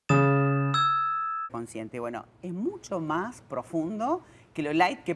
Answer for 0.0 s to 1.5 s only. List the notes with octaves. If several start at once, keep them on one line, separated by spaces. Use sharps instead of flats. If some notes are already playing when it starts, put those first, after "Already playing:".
C#3 D#6 A6 E7
E6 G#6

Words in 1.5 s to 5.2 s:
consciente? Bueno, es mucho más profundo que lo light que